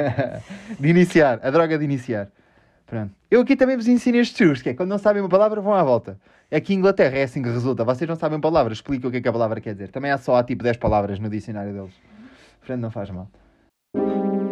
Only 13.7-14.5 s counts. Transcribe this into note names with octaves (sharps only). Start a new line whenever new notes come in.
G3 G#3 C4 D#4 G4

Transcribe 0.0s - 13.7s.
de iniciar, a droga de iniciar. Pronto. Eu aqui também vos ensino estes truques, que é quando não sabem uma palavra, vão à volta. Aqui em Inglaterra é assim que resulta. Vocês não sabem palavras, explica o que é que a palavra quer dizer. Também há só há tipo 10 palavras no dicionário deles. Portanto, não faz mal.